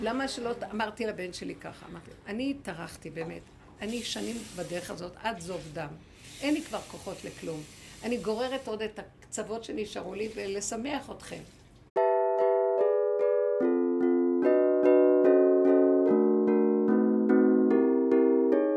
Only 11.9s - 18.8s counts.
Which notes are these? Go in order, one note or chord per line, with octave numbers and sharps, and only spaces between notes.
G4 B4 E5 A5
G4 B4 E5 A5
G#4 B4 D5
G#4 B4 D5
C4 F4 A4
C4 F4 A4
D4 F#4 B4 D#5
D4 F#4 B4 D#5
C#4 F#4 A4 C5 D#5
C#4 F#4 A4 C5 D#5
A3 D4 F#4 A#4
A3 D4 F#4 A#4
A3 C4 D#4 F#4 B4
A3 C4 D#4 F#4 B4
C4 E4 G4 A#4
C4 E4 G4 A#4
D#4 G#4 C#5